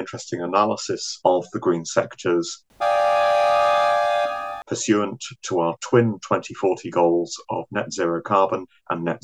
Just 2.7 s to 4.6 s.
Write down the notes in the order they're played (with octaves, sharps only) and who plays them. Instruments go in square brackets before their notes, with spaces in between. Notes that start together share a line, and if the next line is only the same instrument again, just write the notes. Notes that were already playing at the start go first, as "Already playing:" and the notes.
[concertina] D5 F5 G5 G#5 D#6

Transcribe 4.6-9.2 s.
pursuant to our twin 2040 goals of net zero carbon and net